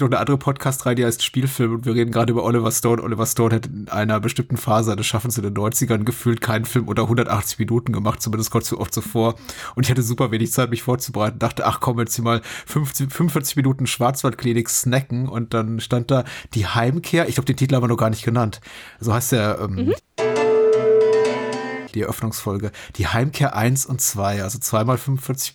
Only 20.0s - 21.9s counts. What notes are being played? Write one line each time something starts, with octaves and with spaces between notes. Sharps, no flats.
B2 A3 E4 G4
D4 F4
B2 A3
B3
C4
B2 A3 B3 D4
C4